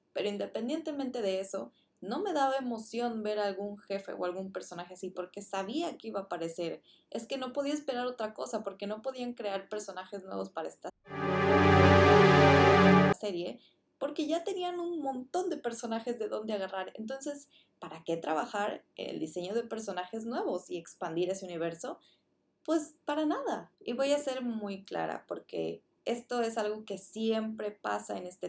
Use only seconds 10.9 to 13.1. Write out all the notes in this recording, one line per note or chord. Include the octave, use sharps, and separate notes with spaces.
F#2 D3 F#3 G4 G#4 D5